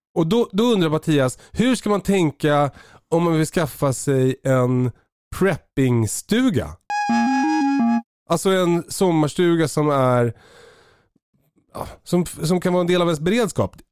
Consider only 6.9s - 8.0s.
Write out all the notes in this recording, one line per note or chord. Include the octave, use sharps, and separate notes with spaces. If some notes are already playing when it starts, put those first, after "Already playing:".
Already playing: G#5
A#3
C4
D#4
C#4
A#3